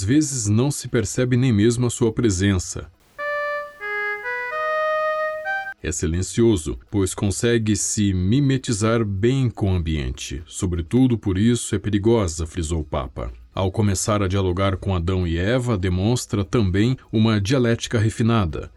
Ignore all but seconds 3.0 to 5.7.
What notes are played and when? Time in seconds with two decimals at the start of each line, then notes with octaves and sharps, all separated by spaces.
3.19 D5
3.81 G#4
4.24 B4
4.51 D#5
5.46 G5